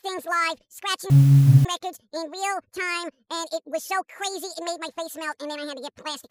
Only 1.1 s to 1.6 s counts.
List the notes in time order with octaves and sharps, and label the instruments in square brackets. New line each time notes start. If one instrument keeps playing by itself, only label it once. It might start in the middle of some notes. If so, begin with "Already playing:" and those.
Already playing: [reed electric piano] C#3
B2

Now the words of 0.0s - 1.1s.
things live, scratching